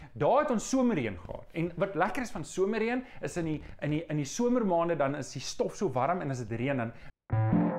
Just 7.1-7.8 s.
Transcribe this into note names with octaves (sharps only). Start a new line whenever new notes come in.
A2
F3 A3 D4